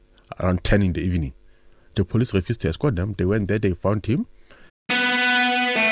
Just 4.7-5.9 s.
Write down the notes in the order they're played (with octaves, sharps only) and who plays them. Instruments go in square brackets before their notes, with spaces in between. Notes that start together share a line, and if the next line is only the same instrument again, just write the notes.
[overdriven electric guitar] B3
A3